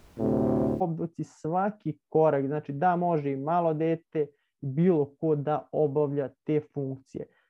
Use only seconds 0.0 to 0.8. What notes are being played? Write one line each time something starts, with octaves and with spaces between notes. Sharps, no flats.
D2 A2 C3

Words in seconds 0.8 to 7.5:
obuci, svaki korak, znači da može i malo dete, bilo ko da obavlja te funkcije.